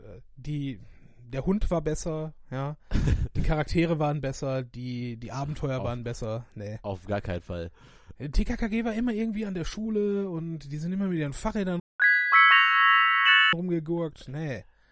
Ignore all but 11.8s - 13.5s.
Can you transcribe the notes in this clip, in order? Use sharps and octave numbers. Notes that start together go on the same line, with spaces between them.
F#6 G#6 B6
C#6 E6 B6 C#7
C#6 G6 A#6 F7
F#6 A6 C#7 E7 F#7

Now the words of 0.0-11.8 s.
äh, die, der Hund war besser, ja. Die Charaktere waren besser, die, die Abenteuer Auf- waren besser. Nee. Auf gar keinen Fall. TKKG war immer irgendwie an der Schule und die sind immer mit ihren Fahrrädern